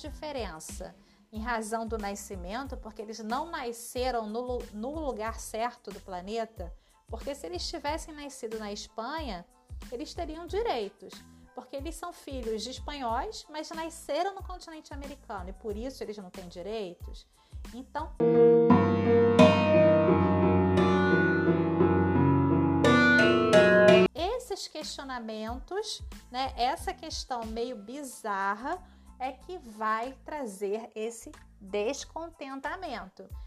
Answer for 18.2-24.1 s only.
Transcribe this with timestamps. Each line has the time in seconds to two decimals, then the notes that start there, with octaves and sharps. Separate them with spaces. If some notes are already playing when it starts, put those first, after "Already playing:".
Already playing: E3 A#3
18.34 A#3
18.70 G2
19.05 A#3
19.39 G2 D#4
19.74 E3
20.08 F#2
20.42 F#2
20.77 F#2 D4
21.11 E3
21.46 E3
21.80 F#2
22.15 C#3
22.50 E3
22.84 B3 D4
23.19 A#2 A3
23.53 F#3 G#3
23.88 F#3 A3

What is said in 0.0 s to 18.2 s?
diferença? Em razão do nascimento, porque eles não nasceram no, no lugar certo do planeta? Porque se eles tivessem nascido na Espanha, eles teriam direitos porque eles são filhos de espanhóis, mas nasceram no continente americano e por isso eles não têm direitos. Então,